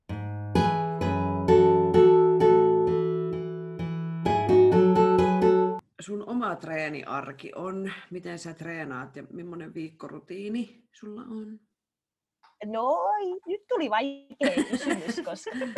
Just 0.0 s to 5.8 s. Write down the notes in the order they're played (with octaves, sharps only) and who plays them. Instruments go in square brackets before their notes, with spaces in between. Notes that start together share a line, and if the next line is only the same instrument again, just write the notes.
[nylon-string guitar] G#2
E3 G#4 B4
F#2 G#4 B4
E3 F#4 A4
E3 F#4 A4
A2 F#4 A4
E3
E3
E3
G#2 E4 G#4
D#4 F#4
F#3 F#4 A4
F#4 A4
F#3 G#4 B4
F#4 A4